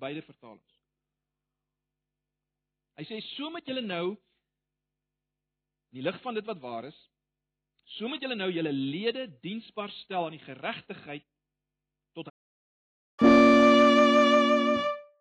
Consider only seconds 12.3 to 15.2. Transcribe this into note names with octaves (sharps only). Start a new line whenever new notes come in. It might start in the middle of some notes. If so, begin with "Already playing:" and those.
A#3 C#4 F4 D5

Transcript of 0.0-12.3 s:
beide vertalings. Hy sê so met julle nou in die lig van dit wat waar is, so met julle nou julle lede diensbaar stel aan die geregtigheid tot